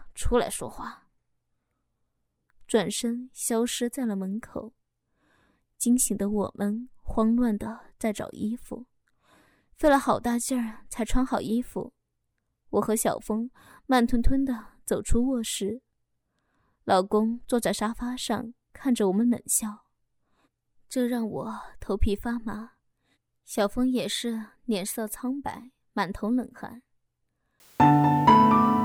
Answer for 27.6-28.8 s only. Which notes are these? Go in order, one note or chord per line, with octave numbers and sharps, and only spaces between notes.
D3 A5
A5
A3 B5
D6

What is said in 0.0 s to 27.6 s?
出来说话。”转身消失在了门口。惊醒的我们慌乱的在找衣服。费了好大劲儿才穿好衣服，我和小峰慢吞吞的走出卧室。老公坐在沙发上看着我们冷笑，这让我头皮发麻。小峰也是脸色苍白，满头冷汗。